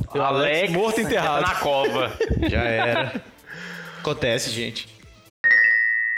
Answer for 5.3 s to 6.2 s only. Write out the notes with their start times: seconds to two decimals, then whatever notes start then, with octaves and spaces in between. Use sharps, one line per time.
5.44 A#6
5.51 B6
5.58 A6
5.64 E7
5.71 A#6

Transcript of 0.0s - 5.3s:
o Alex morto e enterrado. tá na cova. Já era. Acontece, gente.